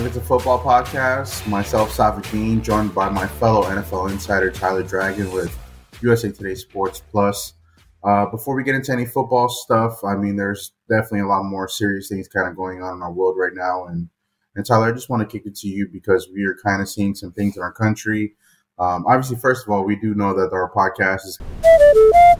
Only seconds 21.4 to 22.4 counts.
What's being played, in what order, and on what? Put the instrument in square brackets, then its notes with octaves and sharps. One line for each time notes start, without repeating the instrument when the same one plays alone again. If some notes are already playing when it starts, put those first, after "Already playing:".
[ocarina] E5
D5
A4
F5